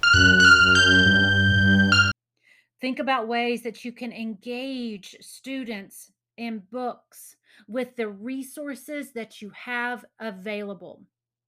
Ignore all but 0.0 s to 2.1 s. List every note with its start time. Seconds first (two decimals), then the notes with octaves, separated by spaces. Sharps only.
0.03 F6
0.14 F#2 F#6
0.40 F#6
0.45 F6
0.60 F#2
0.75 G6
1.06 G2
1.52 G2
1.92 F6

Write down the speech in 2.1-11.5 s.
Think about ways that you can engage students in books with the resources that you have available.